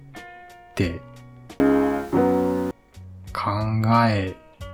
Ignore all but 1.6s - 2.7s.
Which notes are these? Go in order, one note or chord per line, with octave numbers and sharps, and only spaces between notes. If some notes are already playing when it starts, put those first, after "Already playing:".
Already playing: C#2 C#3 G#3 D#4
F#2 F#3 B3